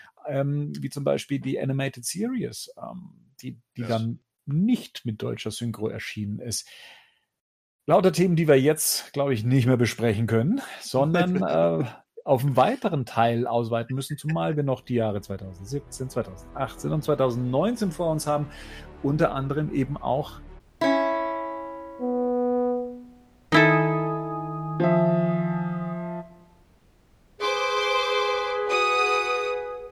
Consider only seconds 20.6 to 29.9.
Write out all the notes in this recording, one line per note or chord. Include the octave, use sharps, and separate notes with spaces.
C#4 E4
B3
D#3 D#4 E4 A4 G#5 D#6
F3 E5
G#4 B4 C5 C6 D6
F#4 D#6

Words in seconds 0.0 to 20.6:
ähm, wie zum Beispiel die Animated Series, ähm, die, die yes. dann nicht mit deutscher Synchro erschienen ist. Lauter Themen, die wir jetzt, glaube ich, nicht mehr besprechen können, sondern äh, auf einen weiteren Teil ausweiten müssen, zumal wir noch die Jahre 2017, 2018 und 2019 vor uns haben. Unter anderem eben auch